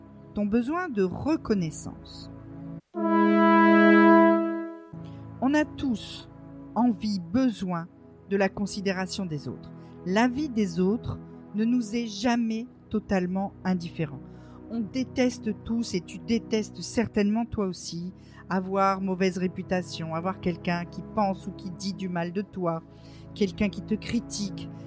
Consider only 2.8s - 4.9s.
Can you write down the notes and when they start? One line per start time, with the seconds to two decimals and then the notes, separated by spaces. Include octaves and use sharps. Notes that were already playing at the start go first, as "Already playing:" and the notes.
2.96 G#3 E4